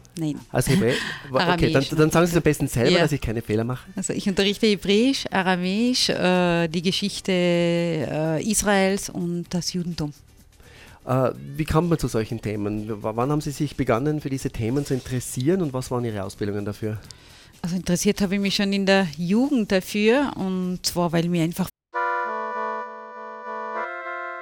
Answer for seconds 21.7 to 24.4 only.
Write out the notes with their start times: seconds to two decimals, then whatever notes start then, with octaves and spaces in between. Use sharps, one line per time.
21.94 F4 B4 D5
22.25 A3
22.55 A3
22.85 A3
23.15 A3
23.46 A3
23.75 F4 C5 E5
24.05 F4